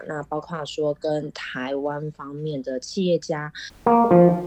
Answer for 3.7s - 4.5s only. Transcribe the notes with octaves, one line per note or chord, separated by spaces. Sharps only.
A#3
F3